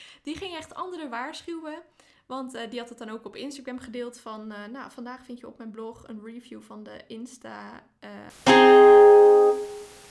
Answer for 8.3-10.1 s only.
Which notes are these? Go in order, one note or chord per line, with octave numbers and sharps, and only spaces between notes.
C4 D#4 G#4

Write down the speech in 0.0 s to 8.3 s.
Die ging echt anderen waarschuwen. Want uh, die had het dan ook op Instagram gedeeld van... Uh, nou, vandaag vind je op mijn blog een review van de Insta uh,